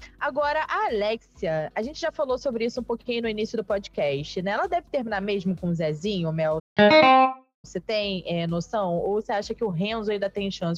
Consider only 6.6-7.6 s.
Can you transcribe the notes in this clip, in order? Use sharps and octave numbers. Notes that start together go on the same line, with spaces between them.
G#3
D#4
C4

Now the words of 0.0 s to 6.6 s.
Agora, a Alexia, a gente já falou sobre isso um pouquinho no início do podcast, né? Ela deve terminar mesmo com o Zezinho, Mel?